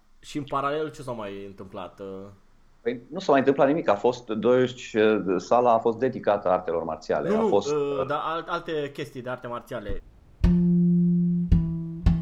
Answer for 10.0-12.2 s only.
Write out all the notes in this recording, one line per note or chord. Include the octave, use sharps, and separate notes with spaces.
F3
E3
E3